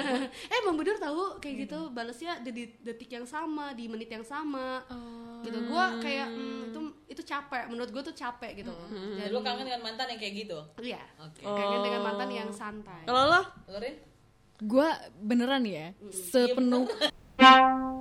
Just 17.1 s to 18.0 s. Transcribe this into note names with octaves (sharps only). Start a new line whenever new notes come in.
C4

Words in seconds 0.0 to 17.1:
eh Bang Bedur tahu kayak gitu balasnya di detik yang sama di menit yang sama. Gitu gue kayak hmm, itu itu capek menurut gue tuh capek gitu jadi lu kangen dengan mantan yang kayak gitu iya Oke. kangen dengan mantan yang santai Kalau lo? Rin? Gue beneran ya, sepenuh